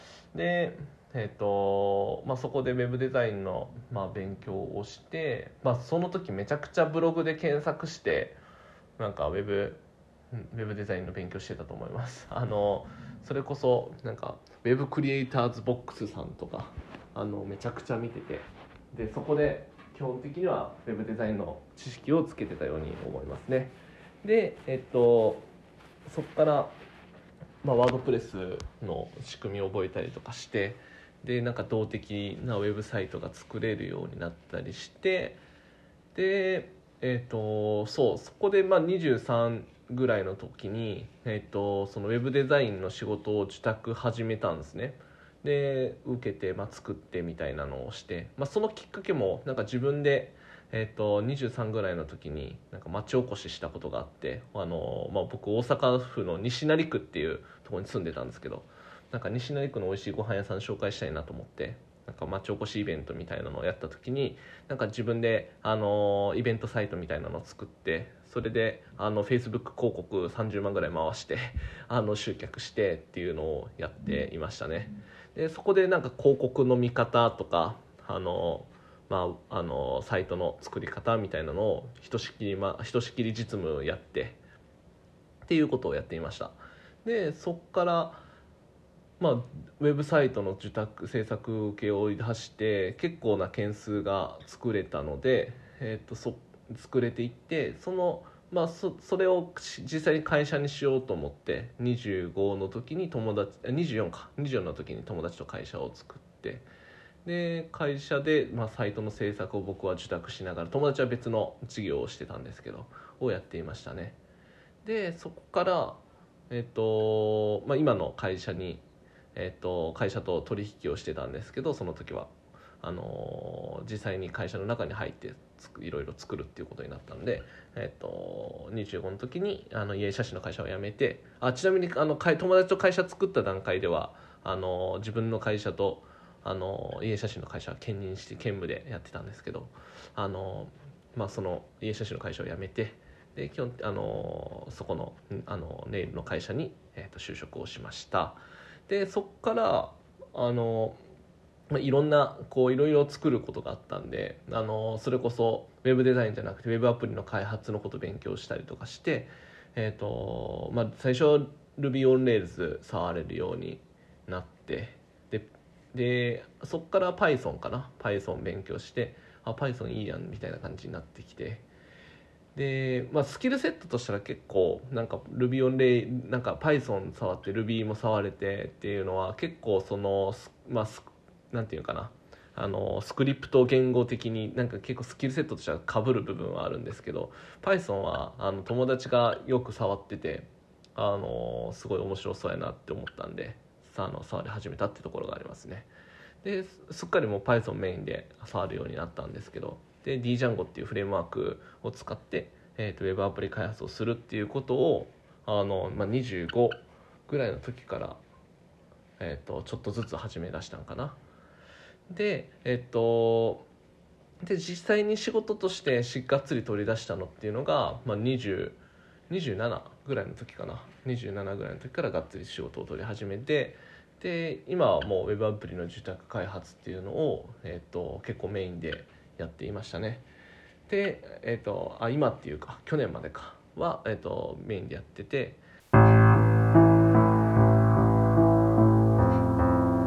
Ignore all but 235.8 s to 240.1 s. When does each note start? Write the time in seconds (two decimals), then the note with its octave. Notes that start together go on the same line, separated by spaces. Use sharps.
235.93 A1
236.35 A1
236.75 E3
237.15 A2
237.56 A1
237.96 A1
238.37 E3
238.78 A2
239.18 F2
239.59 F2